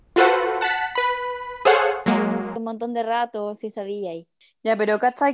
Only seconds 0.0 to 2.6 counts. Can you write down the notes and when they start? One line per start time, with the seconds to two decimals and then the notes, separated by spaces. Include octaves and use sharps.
0.16 F4 F#4 A4 B4 C5 F#5
0.61 F#5 A5 F#6 B6
0.95 B4 B5
1.65 G#4 A4 C5 C#5 F5 F#5
2.06 F#3 G#3 A#3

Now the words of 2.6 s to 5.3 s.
un montón de rato, sí sabía ahí. Ya, pero cacha